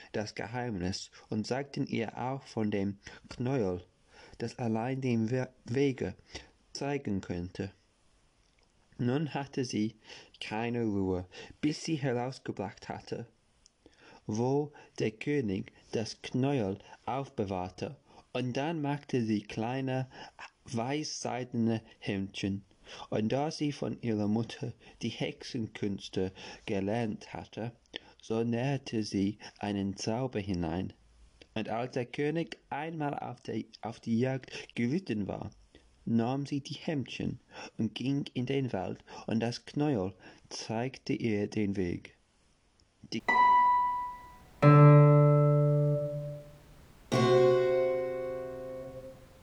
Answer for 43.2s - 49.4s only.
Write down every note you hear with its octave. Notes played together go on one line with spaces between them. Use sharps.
B5
D3
C3 F#4 C5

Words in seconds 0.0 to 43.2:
das Geheimnis und sagten ihr auch von dem Knäuel, das allein den Wege zeigen könnte. Nun hatte sie keine Ruhe, bis sie herausgebracht hatte, wo der König das Knäuel aufbewahrte, und dann machte sie kleine weißseidene Hemdchen, und da sie von ihrer Mutter die Hexenkünste gelernt hatte, so näherte sie einen Zauber hinein. Und als der König einmal auf, der, auf die Jagd geritten war, nahm sie die Hemdchen und ging in den Wald, und das Knäuel zeigte ihr den Weg. Die